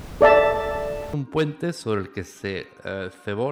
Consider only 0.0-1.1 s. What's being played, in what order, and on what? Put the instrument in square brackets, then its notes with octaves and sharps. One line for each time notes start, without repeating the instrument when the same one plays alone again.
[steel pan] A4 D5 E5 A5